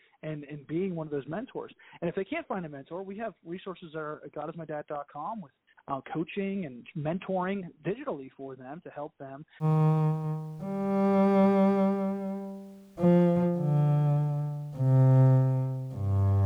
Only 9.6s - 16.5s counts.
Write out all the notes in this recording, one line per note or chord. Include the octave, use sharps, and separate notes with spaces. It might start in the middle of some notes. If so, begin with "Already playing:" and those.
Already playing: D#3
G3
F3
D3
C3
G2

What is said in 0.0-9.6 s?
and, and being one of those mentors. And if they can't find a mentor, we have resources that are at godismydad.com with uh, coaching and mentoring digitally for them to help them